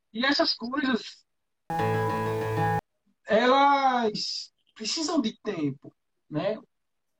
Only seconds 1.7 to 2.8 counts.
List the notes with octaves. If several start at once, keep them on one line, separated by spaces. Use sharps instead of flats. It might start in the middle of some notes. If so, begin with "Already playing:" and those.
Already playing: E3
A2
E4
A2
A3
A2
E3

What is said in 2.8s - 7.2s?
elas precisam de tempo, né?